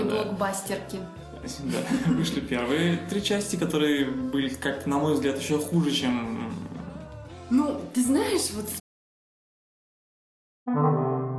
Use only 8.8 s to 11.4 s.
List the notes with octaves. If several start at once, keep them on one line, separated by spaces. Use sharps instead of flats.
B3
D3
D#3
C3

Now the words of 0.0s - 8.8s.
да. блокбастерки. Да, вышли первые три части, которые были, как на мой взгляд, еще хуже, чем... Ну, ты знаешь, вот в